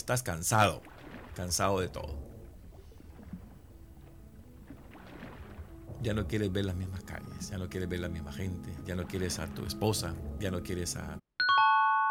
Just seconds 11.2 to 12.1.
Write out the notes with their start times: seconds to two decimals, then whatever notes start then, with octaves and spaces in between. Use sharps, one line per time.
11.40 F#6
11.49 C#6
11.58 A5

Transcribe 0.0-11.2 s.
estás cansado, cansado de todo. ya no quieres ver las mismas calles, ya no quieres ver la misma gente, ya no quieres a tu esposa, ya no quieres a